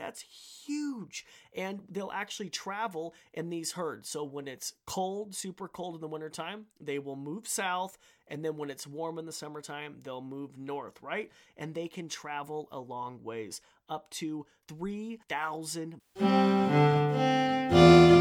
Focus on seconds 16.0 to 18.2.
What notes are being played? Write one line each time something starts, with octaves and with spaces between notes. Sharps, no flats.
G3 C4
D3
C4
E2 F4 D5